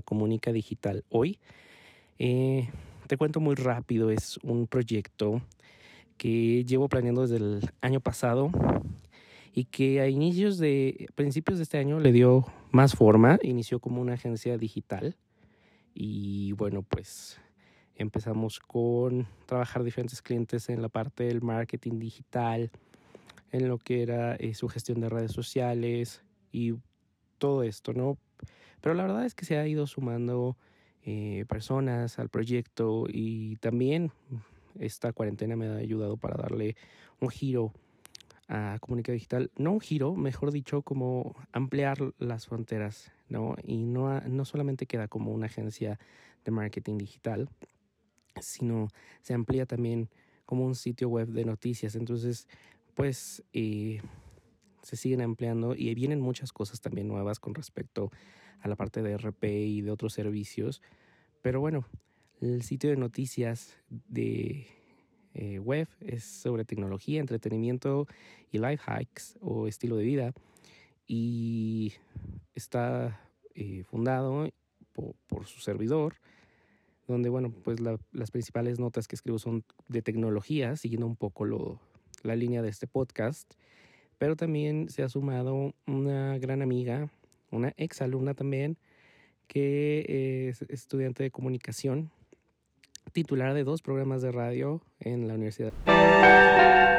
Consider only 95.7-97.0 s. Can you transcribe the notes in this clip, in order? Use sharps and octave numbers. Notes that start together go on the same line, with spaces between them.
E3 G3 D5 A5 A#5
B4 F#5 G6 C#7
F#4 F5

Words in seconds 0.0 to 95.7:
Comunica Digital Hoy. Eh, te cuento muy rápido, es un proyecto que llevo planeando desde el año pasado y que a inicios de, principios de este año le dio más forma, inició como una agencia digital y bueno, pues empezamos con trabajar diferentes clientes en la parte del marketing digital, en lo que era eh, su gestión de redes sociales y todo esto, ¿no? Pero la verdad es que se ha ido sumando eh, personas al proyecto y también esta cuarentena me ha ayudado para darle un giro a Comunica Digital. No un giro, mejor dicho, como ampliar las fronteras, ¿no? Y no, no solamente queda como una agencia de marketing digital, sino se amplía también como un sitio web de noticias. Entonces, pues eh, se siguen ampliando y vienen muchas cosas también nuevas con respecto a la parte de RP y de otros servicios. Pero bueno, el sitio de noticias de eh, web es sobre tecnología, entretenimiento y life hacks o estilo de vida. Y está eh, fundado por, su servidor, donde, bueno, pues las principales notas que escribo son de tecnología, siguiendo un poco lo, la línea de este podcast. Pero también se ha sumado una gran amiga, una ex alumna también, que es estudiante de comunicación titular de dos programas de radio en la Universidad